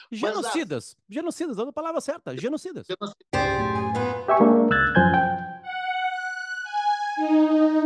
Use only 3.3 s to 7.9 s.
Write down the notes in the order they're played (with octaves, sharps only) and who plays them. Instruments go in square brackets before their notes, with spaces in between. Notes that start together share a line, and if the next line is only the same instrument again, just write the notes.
[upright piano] C#2 G#2 C6 [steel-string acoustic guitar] G4 G#4 C5 [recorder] D5
[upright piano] F#2 A2
[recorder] G#5
[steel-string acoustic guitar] A#2 B3 [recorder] B4
[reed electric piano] G4 E5 G#5 C#6
G#3 A#3 D4
C#2 E6 F#6 G#6 A6
F#2 F3 C5 G#5 G6 G#6
G5
[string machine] F#5
F#6
G#5
D#4